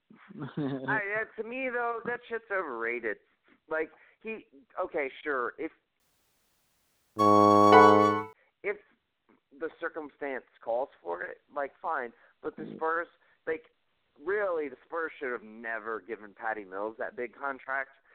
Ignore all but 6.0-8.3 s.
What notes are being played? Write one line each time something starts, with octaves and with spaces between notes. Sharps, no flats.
G#2 C#6
A4 F#5 B5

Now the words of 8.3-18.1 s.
if the circumstance calls for it, like fine. But the Spurs, like, really, the Spurs should have never given Patty Mills that big contract.